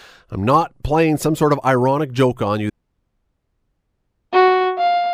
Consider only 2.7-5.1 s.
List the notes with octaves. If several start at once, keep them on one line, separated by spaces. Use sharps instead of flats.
F#4
F5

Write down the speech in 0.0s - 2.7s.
I'm not playing some sort of ironic joke on you.